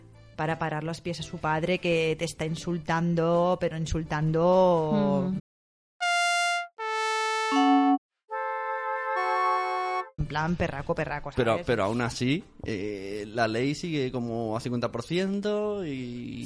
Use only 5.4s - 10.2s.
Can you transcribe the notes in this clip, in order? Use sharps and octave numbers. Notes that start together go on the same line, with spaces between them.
F5
A4
C#4 F#5
A4 C5
F#4 C#6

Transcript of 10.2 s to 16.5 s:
en plan perraco, perraco, Pero, ¿sabes? pero aún así, eh, la ley sigue como a 50% y...